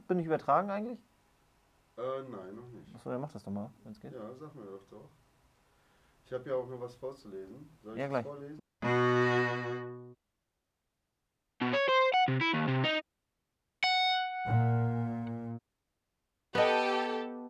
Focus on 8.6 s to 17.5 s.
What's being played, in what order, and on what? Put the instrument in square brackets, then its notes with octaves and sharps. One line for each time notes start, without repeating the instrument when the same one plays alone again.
[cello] B2 F#4
[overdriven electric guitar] B2
C#5
C5
F#5
C3
E4
D#2
C3
D#4
F#5
[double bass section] A#2
[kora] B3 D#5 [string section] G4 A4